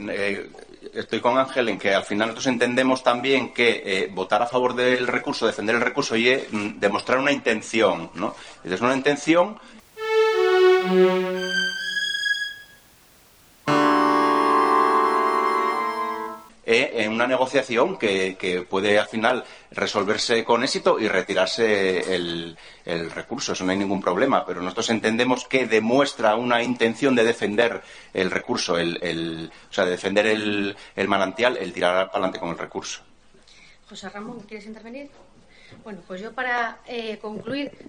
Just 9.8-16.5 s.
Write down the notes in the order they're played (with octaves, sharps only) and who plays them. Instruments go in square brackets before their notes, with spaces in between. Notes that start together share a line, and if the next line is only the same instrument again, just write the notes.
[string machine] A4
F#4
F#3
G6
G#6
[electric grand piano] D3 [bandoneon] A3 E4 [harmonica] A#3 A#5 C6 [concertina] F#4 G4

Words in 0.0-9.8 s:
Eh, estoy con Ángel en que al final nosotros entendemos también que eh, votar a favor del recurso, defender el recurso y mm, demostrar una intención, ¿no? Es una intención